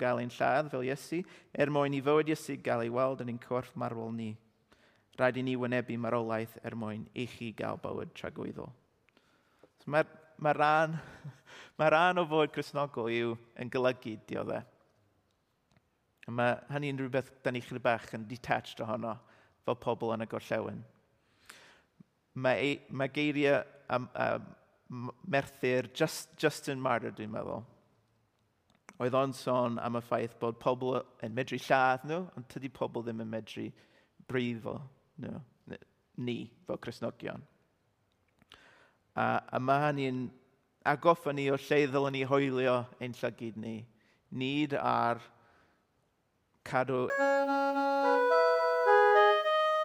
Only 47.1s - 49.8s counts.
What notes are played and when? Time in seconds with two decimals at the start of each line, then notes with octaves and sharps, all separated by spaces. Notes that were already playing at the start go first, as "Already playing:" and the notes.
Already playing: C#5
47.19 C#4
47.47 C#4
47.74 C#4
48.03 B4
48.31 E5
48.58 B4
48.87 G#4
49.15 D#5
49.44 D#5